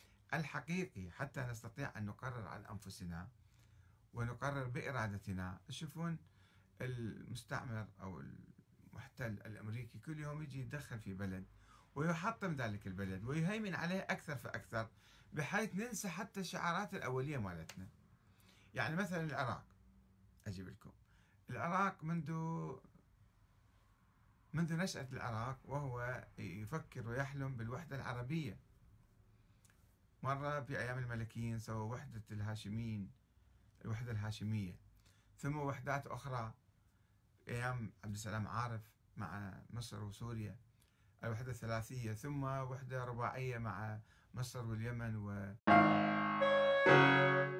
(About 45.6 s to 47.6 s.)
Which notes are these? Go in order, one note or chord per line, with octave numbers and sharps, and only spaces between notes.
G#1 F5
C#5
C#3 F#3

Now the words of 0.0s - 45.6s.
الحقيقي حتى نستطيع أن نقرر عن أنفسنا ونقرر بإرادتنا. تشوفون المستعمر أو المحتل الأمريكي كل يوم يجي يتدخل في بلد ويحطم ذلك البلد ويهيمن عليه أكثر فأكثر بحيث ننسى حتى الشعارات الأولية مالتنا. يعني مثلا العراق أجيب لكم. العراق منذ منذ نشأة العراق وهو يفكر ويحلم بالوحدة العربية. مرة في أيام الملكيين سوى وحدة الهاشميين الوحدة الهاشمية. ثم وحدات أخرى. أيام عبد السلام عارف مع مصر وسوريا. الوحدة الثلاثية ثم وحدة رباعية مع مصر واليمن